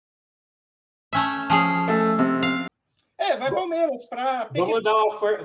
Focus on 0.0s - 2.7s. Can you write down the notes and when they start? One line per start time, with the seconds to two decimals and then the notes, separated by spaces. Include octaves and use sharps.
1.13 A3 C#4 E5
1.50 F3 C#4 G#4
1.88 A3 E6
2.19 C3
2.43 F5